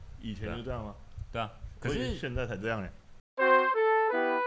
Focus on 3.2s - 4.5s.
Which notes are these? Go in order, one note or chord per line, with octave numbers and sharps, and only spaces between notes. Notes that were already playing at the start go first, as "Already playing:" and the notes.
C4 F#4 C5
A4
B3 E4 G4 B4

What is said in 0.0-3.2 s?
以前就这样吗？对啊，可是现在才这样嘞。